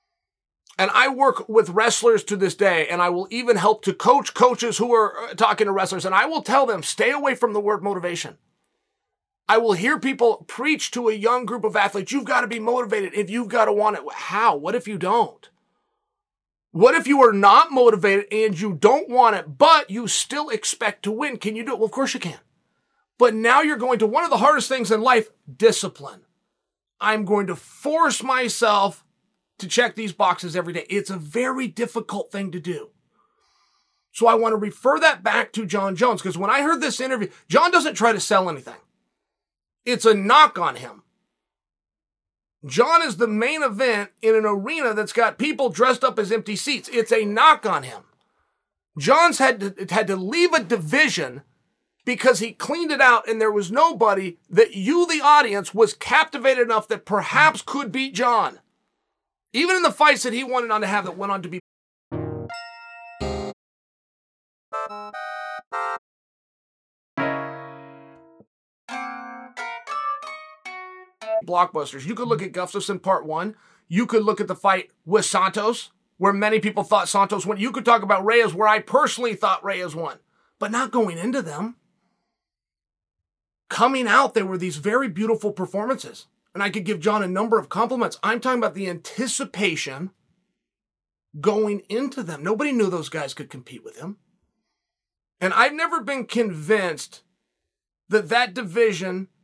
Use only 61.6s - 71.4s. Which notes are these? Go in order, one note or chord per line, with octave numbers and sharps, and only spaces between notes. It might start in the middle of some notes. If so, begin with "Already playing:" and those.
F#2 A#2 D#3
F5 A#5 E7
D2 G#2 C3 F3
A4 C5 D5 E5
G#3 E6
D#5 F#5 G5
G4 A4 C5 F5 A#5
C#3 C#4 E4 A#4 D#5
A#3 C4 F#5
A#4 F5 F#5 B5
C#5 D5 E6
D#5 C#6
F#4
A3